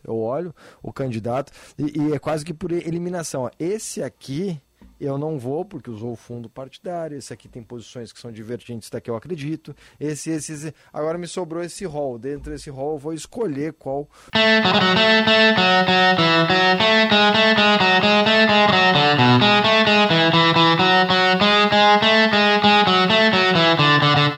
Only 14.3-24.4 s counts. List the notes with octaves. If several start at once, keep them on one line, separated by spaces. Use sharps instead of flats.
A3
F#3
G#3
F#3
A3
A3
F#3
F#3
E3
F#3
A3
G#3
A3
G#3
F#3
G#3
A3
G#3
G#3
F#3
D3
B2
G#3
A3
G#3
E3
E3
E3
F#3
F#3
G#3
G#3
A3
G#3
G#3
F#3
A3
F#3
E3
D3
D3
D3